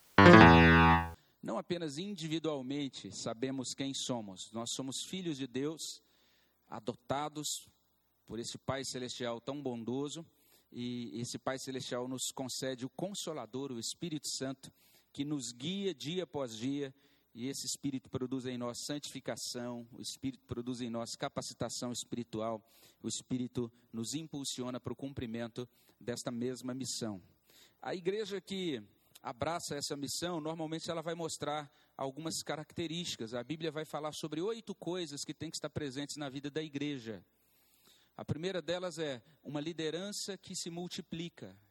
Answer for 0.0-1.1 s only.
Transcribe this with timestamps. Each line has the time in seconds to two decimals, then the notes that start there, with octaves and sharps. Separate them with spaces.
0.18 G2
0.26 F3
0.33 A2
0.41 E2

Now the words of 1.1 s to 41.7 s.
não apenas individualmente sabemos quem somos, nós somos filhos de Deus, adotados por esse Pai Celestial tão bondoso, e esse Pai Celestial nos concede o Consolador, o Espírito Santo, que nos guia dia após dia, e esse Espírito produz em nós santificação, o Espírito produz em nós capacitação espiritual, o Espírito nos impulsiona para o cumprimento desta mesma missão. A igreja que abraça essa missão, normalmente ela vai mostrar algumas características. A Bíblia vai falar sobre oito coisas que têm que estar presentes na vida da igreja. A primeira delas é uma liderança que se multiplica.